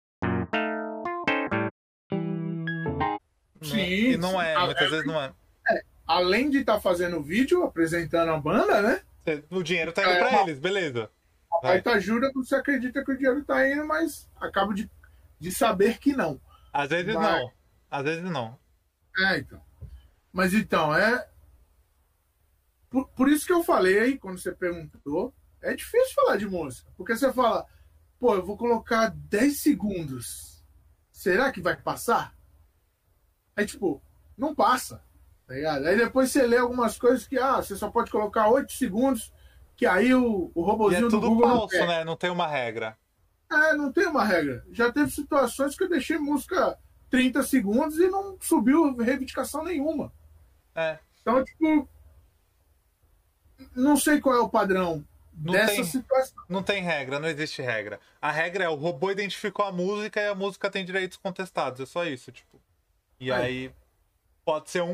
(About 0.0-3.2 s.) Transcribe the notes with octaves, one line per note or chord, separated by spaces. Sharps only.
F#2 A#2
A3 D#4 F5
F4
C#4 D#4 A4 C5 G5
A2 G3
E3 G3
G#6
E2 C#3 A4
D#4 G#4 G5 A#5 C6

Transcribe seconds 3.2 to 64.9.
Sim. e não é, muitas é, vezes não é. é. Além de estar tá fazendo vídeo, apresentando a banda, né? O dinheiro tá indo é, pra eles, beleza. Aí tu ajuda, você acredita que o dinheiro tá indo, mas acaba de, de saber que não. Às vezes mas... não. Às vezes não. É, então. Mas então, é. Por, por isso que eu falei, quando você perguntou, é difícil falar de música. Porque você fala, pô, eu vou colocar 10 segundos. Será que vai passar? Aí, tipo, não passa. Tá ligado? Aí depois você lê algumas coisas que, ah, você só pode colocar 8 segundos, que aí o, o robozinho e é tudo do Google. Falso, não né? Não tem uma regra. É, não tem uma regra. Já teve situações que eu deixei música 30 segundos e não subiu reivindicação nenhuma. É. Então, tipo, não sei qual é o padrão Não dessa tem- situação. Não tem regra, não existe regra. A regra é o robô identificou a música e a música tem direitos contestados. É só isso, tipo. E Aí. aí pode ser um